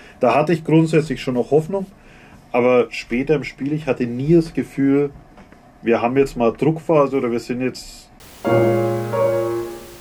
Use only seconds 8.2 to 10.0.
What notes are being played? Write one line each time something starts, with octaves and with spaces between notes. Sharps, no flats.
A#2 G#3 C#5 F5
A#4 C#5